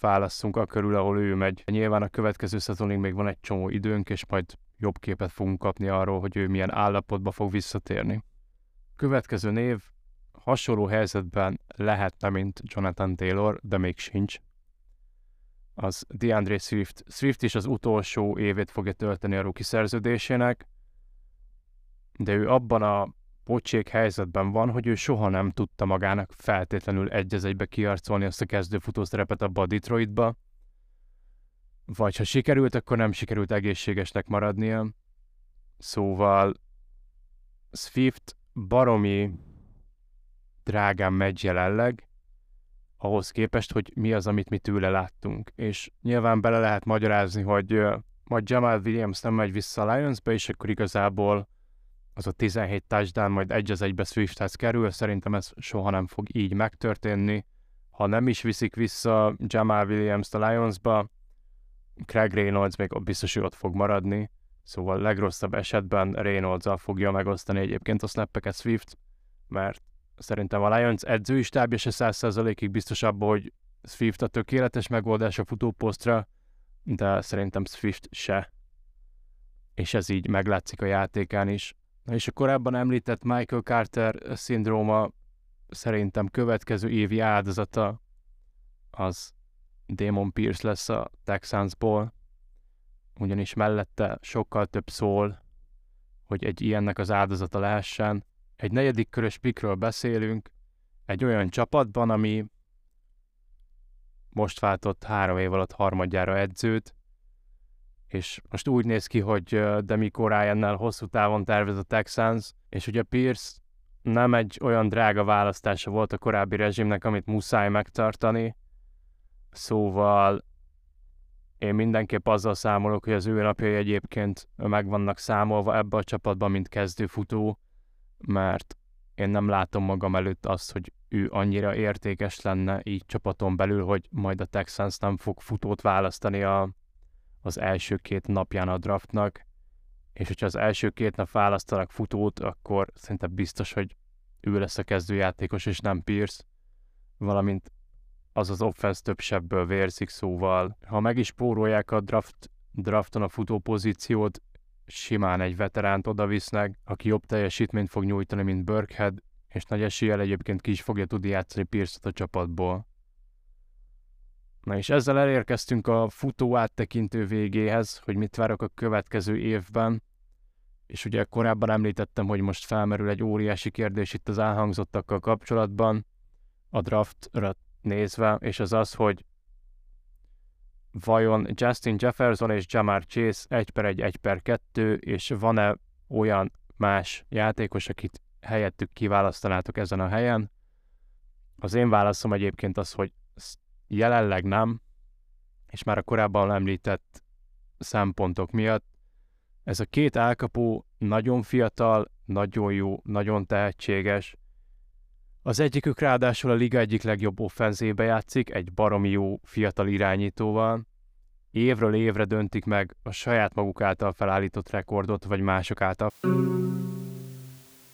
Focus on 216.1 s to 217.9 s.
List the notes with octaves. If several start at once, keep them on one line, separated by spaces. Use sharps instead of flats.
C3 F#3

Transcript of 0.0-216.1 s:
válasszunk a körül, ahol ő megy. Nyilván a következő szezonig még van egy csomó időnk, és majd jobb képet fogunk kapni arról, hogy ő milyen állapotba fog visszatérni. Következő név hasonló helyzetben lehetne, mint Jonathan Taylor, de még sincs. Az DeAndre Swift. Swift is az utolsó évét fogja tölteni a rookie szerződésének, de ő abban a pocsék helyzetben van, hogy ő soha nem tudta magának feltétlenül egy egybe kiarcolni azt a kezdőfutó szerepet abba a Detroitba, vagy ha sikerült, akkor nem sikerült egészségesnek maradnia. Szóval Swift baromi drágán megy jelenleg, ahhoz képest, hogy mi az, amit mi tőle láttunk. És nyilván bele lehet magyarázni, hogy majd Jamal Williams nem megy vissza a Lionsbe, és akkor igazából az a 17 touchdown majd egy az egybe Swifthez kerül, szerintem ez soha nem fog így megtörténni. Ha nem is viszik vissza Jamal Williams a Lionsba, Craig Reynolds még biztos, hogy ott fog maradni, szóval legrosszabb esetben reynolds fogja megosztani egyébként a snappeket Swift, mert szerintem a Lions edzői stábja se 100%-ig biztos abban, hogy Swift a tökéletes megoldás a futóposztra, de szerintem Swift se. És ez így meglátszik a játékán is. És a korábban említett Michael Carter szindróma szerintem következő évi áldozata az Damon Pierce lesz a Texansból, ugyanis mellette sokkal több szól, hogy egy ilyennek az áldozata lehessen. Egy negyedik körös pikről beszélünk, egy olyan csapatban, ami most váltott három év alatt harmadjára edzőt, és most úgy néz ki, hogy Demico Ryannel hosszú távon tervez a Texans, és ugye Pierce nem egy olyan drága választása volt a korábbi rezsimnek, amit muszáj megtartani, szóval én mindenképp azzal számolok, hogy az ő napjai egyébként meg vannak számolva ebbe a csapatban, mint kezdőfutó, mert én nem látom magam előtt azt, hogy ő annyira értékes lenne így csapaton belül, hogy majd a Texans nem fog futót választani a, az első két napján a draftnak, és hogyha az első két nap választanak futót, akkor szinte biztos, hogy ő lesz a kezdőjátékos, és nem Pierce, valamint az az offense több sebből vérzik, szóval ha meg is pórolják a draft, drafton a futó pozíciót, simán egy veteránt odavisznek, aki jobb teljesítményt fog nyújtani, mint Burkhead, és nagy eséllyel egyébként ki is fogja tudni játszani pierce a csapatból. Na és ezzel elérkeztünk a futó áttekintő végéhez, hogy mit várok a következő évben, és ugye korábban említettem, hogy most felmerül egy óriási kérdés itt az elhangzottakkal kapcsolatban, a draftra nézve, és az az, hogy vajon Justin Jefferson és Jamar Chase 1 per 1, 1 per 2, és van-e olyan más játékos, akit helyettük kiválasztanátok ezen a helyen? Az én válaszom egyébként az, hogy jelenleg nem, és már a korábban említett szempontok miatt. Ez a két elkapó nagyon fiatal, nagyon jó, nagyon tehetséges, az egyikük ráadásul a liga egyik legjobb offenzébe játszik, egy baromi jó fiatal irányítóval. Évről évre döntik meg a saját maguk által felállított rekordot, vagy mások által